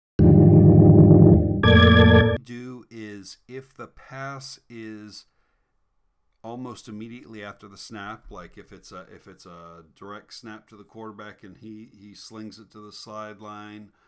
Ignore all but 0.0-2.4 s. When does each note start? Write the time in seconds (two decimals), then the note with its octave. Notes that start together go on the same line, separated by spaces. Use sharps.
0.19 E2 G#2 D3 D#3 F3 G3
1.63 F2 A2 A#3 A4 D5 G#6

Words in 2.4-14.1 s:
do is if the pass is almost immediately after the snap like if it's a if it's a direct snap to the quarterback and he he slings it to the sideline